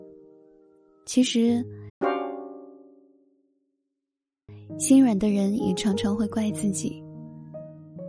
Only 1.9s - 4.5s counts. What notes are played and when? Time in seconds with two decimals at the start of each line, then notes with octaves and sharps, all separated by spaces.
2.01 C#4 D4 F#4 G4 C5 F5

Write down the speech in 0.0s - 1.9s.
其实，